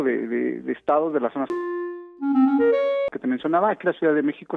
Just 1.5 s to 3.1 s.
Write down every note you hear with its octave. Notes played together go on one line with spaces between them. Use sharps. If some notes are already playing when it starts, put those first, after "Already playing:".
Already playing: F4
C#4
C4
C#4
A#4
C#5